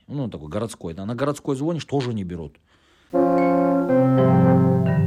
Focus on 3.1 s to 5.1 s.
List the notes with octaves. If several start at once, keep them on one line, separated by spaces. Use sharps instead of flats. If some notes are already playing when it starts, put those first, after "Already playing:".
F3 C#4
C5 C#5
C3 C4
G#2 C3 F3 G3
G2 D3 D#3